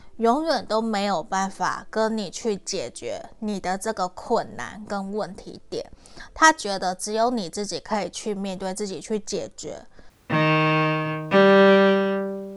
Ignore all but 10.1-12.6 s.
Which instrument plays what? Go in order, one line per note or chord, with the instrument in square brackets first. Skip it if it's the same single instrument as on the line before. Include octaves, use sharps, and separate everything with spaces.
[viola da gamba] D#3
G3